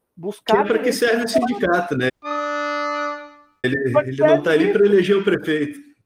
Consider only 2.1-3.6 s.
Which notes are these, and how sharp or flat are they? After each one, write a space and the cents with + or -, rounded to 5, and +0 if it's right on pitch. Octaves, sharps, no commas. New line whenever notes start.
D4 +0 D#6 +35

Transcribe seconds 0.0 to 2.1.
Buscar. Que é para que serve o sindicato, né?